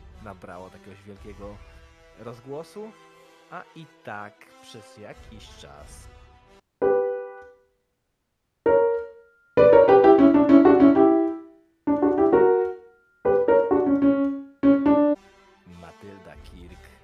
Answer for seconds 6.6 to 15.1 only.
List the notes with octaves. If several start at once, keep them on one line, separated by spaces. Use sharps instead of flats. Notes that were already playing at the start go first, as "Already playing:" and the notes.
G4 B4
A#4 C#5
B4 D5
A#4 C#5
G4 B4
E4 G4
C#4 E4
D4
C#4 E4
D4 F#4
C#4 E4
E4 G4
D4
D4 F#4
E4 G4
F#4 A#4
G4 B4
A#4 C#5
D4 F#4
C#4
C#4
C#4
D4